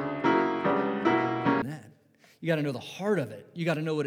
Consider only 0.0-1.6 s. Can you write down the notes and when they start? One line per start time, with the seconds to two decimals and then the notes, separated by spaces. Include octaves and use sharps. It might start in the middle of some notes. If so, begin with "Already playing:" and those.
Already playing: D2 C#3 D4
0.24 C#3 F#3 A#3 E4 A#4
0.64 C#2 C#3 G3 B3 D4
1.05 B2 A#3 E4
1.45 C#3 G3 A#3 C#4